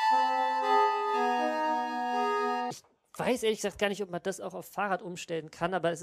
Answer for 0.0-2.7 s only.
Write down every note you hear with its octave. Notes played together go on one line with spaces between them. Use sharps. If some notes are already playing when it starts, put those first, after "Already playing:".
Already playing: A5 B5
C4
C4
G#4 A5 B5
G#4
B5
B3 G#5 A#5
D#4
B3
B3
G#4
B3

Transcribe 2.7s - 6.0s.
Ich weiß ehrlich gesagt gar nicht, ob man das auch auf Fahrrad umstellen kann, aber es